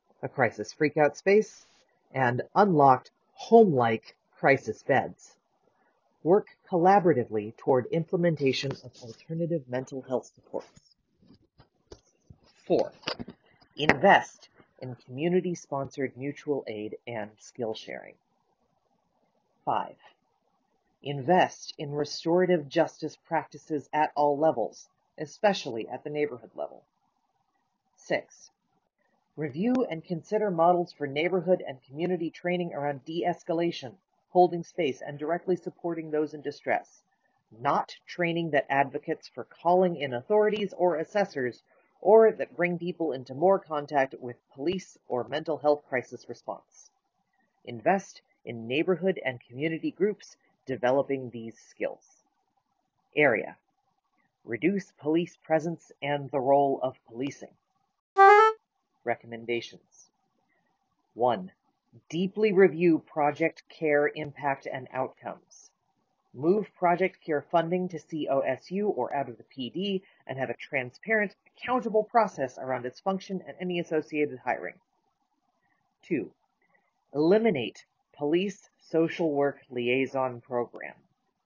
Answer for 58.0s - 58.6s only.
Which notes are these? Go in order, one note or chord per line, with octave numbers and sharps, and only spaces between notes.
G4
G#4
A4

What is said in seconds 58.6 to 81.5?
Recommendations. 1. Deeply review project care impact and outcomes. Move project care funding to COSU or out of the PD and have a transparent, accountable process around its function and any associated hiring. 2. Eliminate Police Social Work Liaison Program.